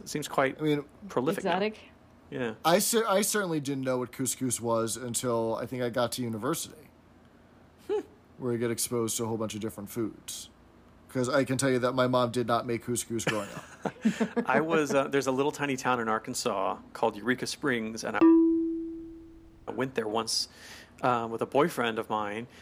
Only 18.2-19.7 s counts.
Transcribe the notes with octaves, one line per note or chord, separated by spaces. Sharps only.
E4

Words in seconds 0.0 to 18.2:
It seems quite I mean, prolific. now. Exotic. Yeah. I, cer- I certainly didn't know what couscous was until I think I got to university, Hmm. where I get exposed to a whole bunch of different foods. Because I can tell you that my mom did not make couscous growing up. I was uh, there's a little tiny town in Arkansas called Eureka Springs, and I